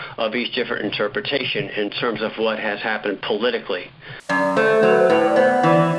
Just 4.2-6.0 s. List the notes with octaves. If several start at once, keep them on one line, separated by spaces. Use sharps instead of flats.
F#2 D5
A3 C5
F#3 C5
B4
C5
A2 B4
D5
B3 C5
E3 D5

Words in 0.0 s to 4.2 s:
of each different interpretation in terms of what has happened politically.